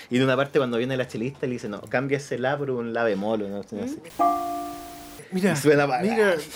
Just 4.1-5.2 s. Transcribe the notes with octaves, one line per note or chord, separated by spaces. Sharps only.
D4 F4 F5 F#5 C#6 D6